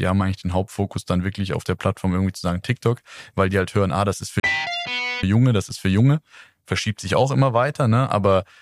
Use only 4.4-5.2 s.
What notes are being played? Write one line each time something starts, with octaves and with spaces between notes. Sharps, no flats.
G5 A#5 B6
F5
B3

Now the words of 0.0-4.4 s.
die haben eigentlich den Hauptfokus dann wirklich auf der Plattform irgendwie zu sagen TikTok, weil die halt hören, ah, das ist für